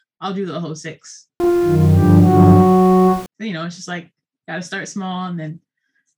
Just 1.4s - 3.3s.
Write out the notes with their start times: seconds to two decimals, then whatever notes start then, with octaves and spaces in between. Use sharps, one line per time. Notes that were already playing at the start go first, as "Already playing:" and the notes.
Already playing: F4
1.63 F#2 D#3
1.93 G2 D3 F3 G3 G4
2.23 G2 D3 F3 F#3 F#4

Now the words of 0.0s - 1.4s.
I'll do the whole six.